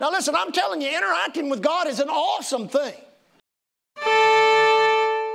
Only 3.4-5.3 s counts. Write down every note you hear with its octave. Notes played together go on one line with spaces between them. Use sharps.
A4 D5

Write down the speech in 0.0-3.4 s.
Now listen, I'm telling you, interacting with God is an awesome thing.